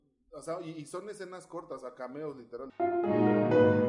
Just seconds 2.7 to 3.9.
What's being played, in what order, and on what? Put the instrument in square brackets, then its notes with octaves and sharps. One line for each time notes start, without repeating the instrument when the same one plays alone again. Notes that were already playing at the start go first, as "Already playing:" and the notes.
[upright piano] F4
[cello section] A#2 G#3 D#4 F#4 [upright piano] G#4
[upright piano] A#4
[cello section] G#2 D#3 A#3 [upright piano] B4